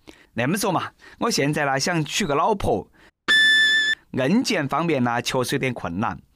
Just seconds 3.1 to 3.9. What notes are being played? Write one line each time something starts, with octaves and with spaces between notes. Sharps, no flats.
A6